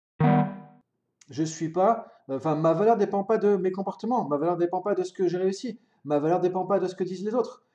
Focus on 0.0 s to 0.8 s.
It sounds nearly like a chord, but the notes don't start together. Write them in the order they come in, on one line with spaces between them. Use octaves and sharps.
D#3 B3 G3